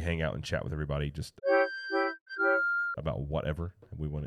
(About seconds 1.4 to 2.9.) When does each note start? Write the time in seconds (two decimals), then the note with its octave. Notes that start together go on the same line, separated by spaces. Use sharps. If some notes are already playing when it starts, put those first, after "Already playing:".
1.44 E4 G4 C#5 G6
1.91 E4 G4 C#5
2.28 G6
2.38 E4 G4 C#5 F6